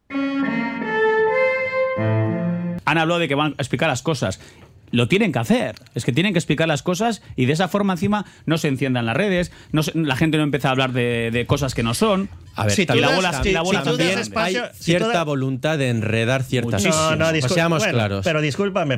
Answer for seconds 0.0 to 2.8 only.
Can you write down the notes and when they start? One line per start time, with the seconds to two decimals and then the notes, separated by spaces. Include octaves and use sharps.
0.11 C#4
0.47 A#3
0.85 A4
1.31 C5
1.98 A2
2.30 F3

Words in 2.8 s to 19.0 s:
Han hablado de que van a explicar las cosas. Lo tienen que hacer, es que tienen que explicar las cosas y de esa forma encima no se enciendan las redes, no se- la gente no empieza a hablar de, de cosas que no son. A ver, Si y la das- bola, si- la también. espacio- hay cierta voluntad de enredar ciertas cosas. No, no, Pues discul- seamos bueno, claros. Pero discúlpame.